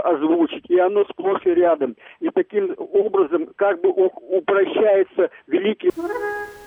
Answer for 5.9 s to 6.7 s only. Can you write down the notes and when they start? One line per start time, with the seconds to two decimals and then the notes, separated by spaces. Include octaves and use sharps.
5.97 E4
6.02 F4
6.08 G#4
6.14 B4
6.20 G#4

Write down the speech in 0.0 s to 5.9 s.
озвучить, и оно сплошь и рядом. И таким образом как бы упрощается великий